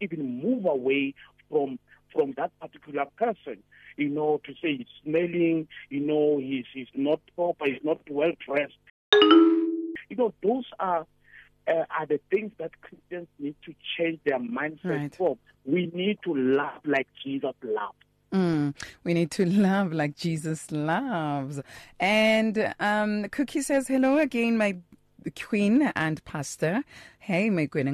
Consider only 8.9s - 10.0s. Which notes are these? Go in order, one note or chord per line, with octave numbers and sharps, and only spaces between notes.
G#4
D#4
E4